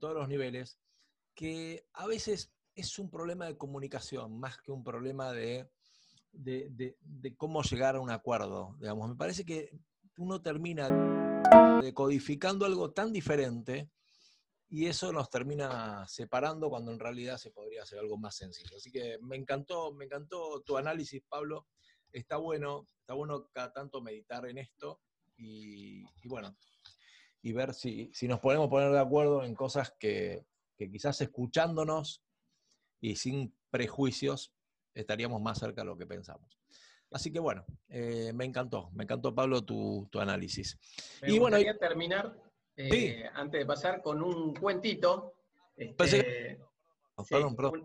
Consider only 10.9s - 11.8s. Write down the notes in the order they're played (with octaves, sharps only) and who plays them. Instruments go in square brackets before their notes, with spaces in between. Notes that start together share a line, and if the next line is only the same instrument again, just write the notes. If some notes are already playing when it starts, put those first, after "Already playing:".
Already playing: [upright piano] E3 G#3 C#4 E4
[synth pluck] F#5
[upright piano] A#3 E4 A#4 [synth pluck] E5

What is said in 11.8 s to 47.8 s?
decodificando algo tan diferente y eso nos termina separando cuando en realidad se podría hacer algo más sencillo. Así que me encantó, me encantó tu análisis, Pablo. Está bueno, está bueno cada tanto meditar en esto y, y bueno, y ver si, si nos podemos poner de acuerdo en cosas que, que quizás escuchándonos y sin prejuicios estaríamos más cerca de lo que pensamos. Así que bueno, eh, me encantó, me encantó Pablo tu, tu análisis. Me Y bueno, gustaría terminar, eh, Sí. antes de pasar, con un cuentito. Pensé este, Sí, Perdón, perdón.